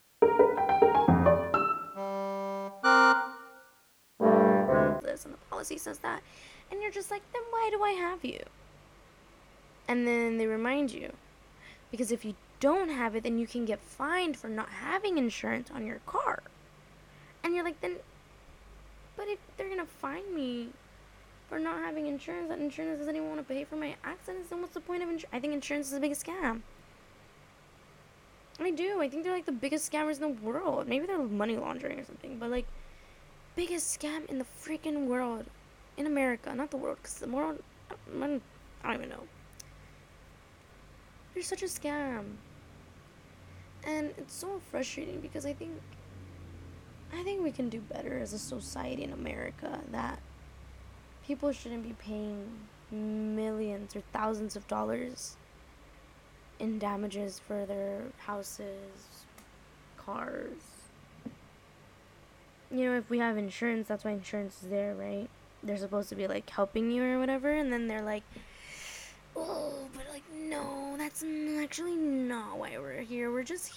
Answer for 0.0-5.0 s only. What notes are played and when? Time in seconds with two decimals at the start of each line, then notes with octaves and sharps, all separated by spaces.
0.22 A#4
0.39 B4
0.57 G5
0.69 G5
0.82 A#4
0.95 G#5
1.08 F2
1.26 D5
1.54 E6
1.95 G3
2.84 C4 A#4 D6 F#6
4.21 G2 A#2 G3 A3
4.68 D2 C3 E3 G#3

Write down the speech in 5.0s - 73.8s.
this and the policy says that. And you're just like, then why do I have you? And then they remind you because if you don't have it, then you can get fined for not having insurance on your car. And you're like, then, but if they're gonna fine me for not having insurance, that insurance doesn't even want to pay for my accidents, then what's the point of insurance? I think insurance is the biggest scam. I do. I think they're like the biggest scammers in the world. Maybe they're money laundering or something, but like, biggest scam in the freaking world. In America, not the world, because the world, I don't, even know. You're such a scam. And it's so frustrating because I think I think we can do better as a society in America that people shouldn't be paying millions or thousands of dollars in damages for their houses, cars. You know, if we have insurance, that's why insurance is there, right? They're supposed to be like helping you or whatever, and then they're like, oh, but like, no, that's actually not why we're here. We're just